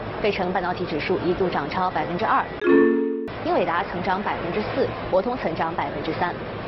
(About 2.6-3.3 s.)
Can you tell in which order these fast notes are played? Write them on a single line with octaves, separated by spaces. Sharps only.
G#4 F4 C#4 A4 A#3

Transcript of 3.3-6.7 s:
英伟达曾涨百分之四，博通曾涨百分之三。